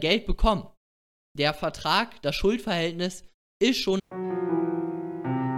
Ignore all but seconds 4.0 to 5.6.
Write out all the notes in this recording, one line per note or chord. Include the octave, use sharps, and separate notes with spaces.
F#3
F3
E3
C3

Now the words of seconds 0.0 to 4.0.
Geld bekommen. Der Vertrag, das Schuldverhältnis ist schon